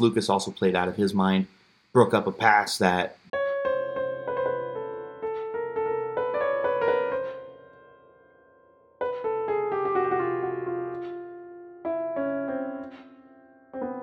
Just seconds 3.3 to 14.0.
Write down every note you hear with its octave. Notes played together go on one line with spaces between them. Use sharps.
C#5
C5
C5
B4
C5
B4
A4
A4
A#4
A4
A#4
B4
D5
C#5
B4
A#4
B4
C5
B4
A4
G#4
G4
G4
F#4
G4
F#4
F4
F#4
F4
E4
C#4
C4
C4
B3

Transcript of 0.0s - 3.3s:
Lucas also played out of his mind, broke up a pass that